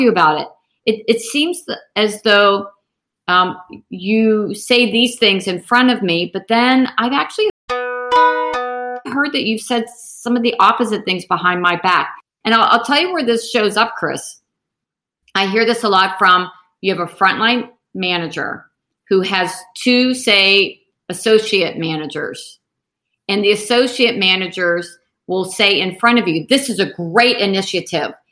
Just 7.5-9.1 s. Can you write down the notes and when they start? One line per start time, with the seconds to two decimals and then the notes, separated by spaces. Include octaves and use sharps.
7.70 B3
8.12 D#4 B4
8.54 B3